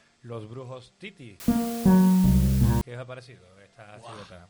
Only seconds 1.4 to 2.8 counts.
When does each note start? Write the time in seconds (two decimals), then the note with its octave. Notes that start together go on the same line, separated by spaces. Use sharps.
1.48 A#3
1.85 F#3
2.24 C2
2.61 A#2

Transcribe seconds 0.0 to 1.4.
Los Brujos Titi.